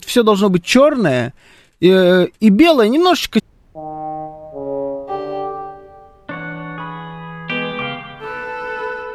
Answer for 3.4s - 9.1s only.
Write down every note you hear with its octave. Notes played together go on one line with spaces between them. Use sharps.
D#3
C#3
D3 G4
E3 D4 C#5 F#5
G#4 B5
G#3 B3 G4
C#3 F5 G5 D6
A4 B4